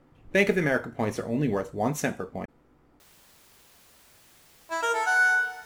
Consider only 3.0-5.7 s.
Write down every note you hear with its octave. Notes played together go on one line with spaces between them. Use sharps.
E4
A#4
A4
F#5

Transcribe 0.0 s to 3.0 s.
Bank of America points are only worth one cent per point.